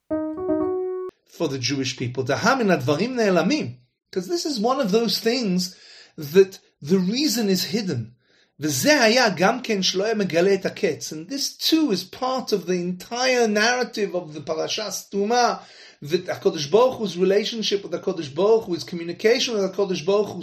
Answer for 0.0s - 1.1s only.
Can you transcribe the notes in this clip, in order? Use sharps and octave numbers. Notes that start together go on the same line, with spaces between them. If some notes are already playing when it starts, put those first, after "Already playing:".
D#4
F#4
D#4
F#4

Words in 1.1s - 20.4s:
for the Jewish people. Because this is one of those things that the reason is hidden. And this too is part of the entire narrative of the Tuma, that HaKadosh Baruch Hu's relationship with HaKadosh Baruch Hu, his communication with HaKadosh Baruch Hu